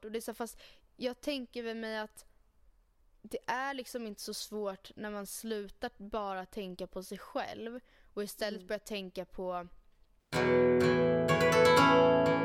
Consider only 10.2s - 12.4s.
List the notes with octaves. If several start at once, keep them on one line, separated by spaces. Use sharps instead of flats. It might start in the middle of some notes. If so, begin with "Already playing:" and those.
E2 B2 F#3
A2 E3
E2 E3 C#5
B4
A4
E4
A2 E3 C#4
E3